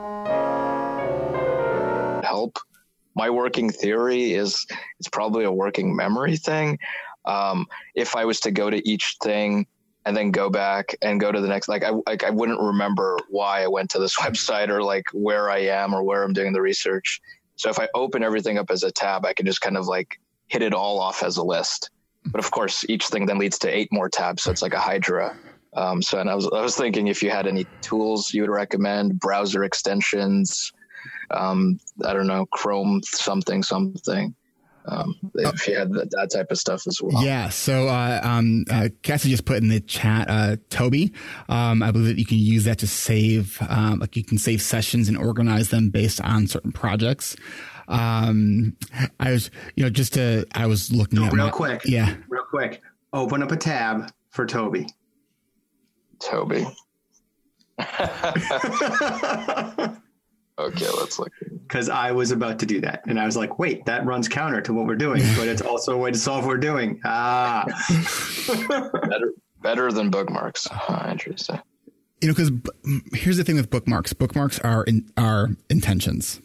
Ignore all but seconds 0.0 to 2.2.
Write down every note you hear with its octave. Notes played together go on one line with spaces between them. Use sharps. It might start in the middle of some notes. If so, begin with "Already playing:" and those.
Already playing: G#3
C#3 F3 A#3 C#4 D#5
D2 C3 F3 C#5
C5
B4
A#4
B2 F#3 A3 D4 A4
A#4
B4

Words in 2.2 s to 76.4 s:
help. My working theory is it's probably a working memory thing. Um, if I was to go to each thing and then go back and go to the next, like I like I wouldn't remember why I went to this website or like where I am or where I'm doing the research. So if I open everything up as a tab, I can just kind of like hit it all off as a list. But of course, each thing then leads to eight more tabs, so it's like a Hydra. Um, so, and I was, I was thinking if you had any tools you would recommend, browser extensions, um, I don't know, Chrome something, something. Um, if you had that, that, type of stuff as well. Yeah. So, uh, um, uh, Cassie just put in the chat, uh, Toby. Um, I believe that you can use that to save, um, like you can save sessions and organize them based on certain projects. Um, I was, you know, just to, I was looking at real my, quick. Yeah. Real quick. Open up a tab for Toby. Toby. Okay, let's look. Because I was about to do that, and I was like, "Wait, that runs counter to what we're doing, but it's also a way to solve what we're doing." Ah, better, better than bookmarks. Oh, interesting. You know, because here's the thing with bookmarks. Bookmarks are in, are intentions.